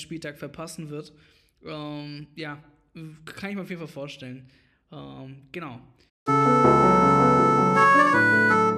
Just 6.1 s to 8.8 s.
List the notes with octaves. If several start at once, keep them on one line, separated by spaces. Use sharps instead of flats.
C#3 A4
B3
C#2
F#3
C#3
B3
C#2
F#3
F#3 C#5
D4 D5
C#5
A2 B4
A3
F#3 A4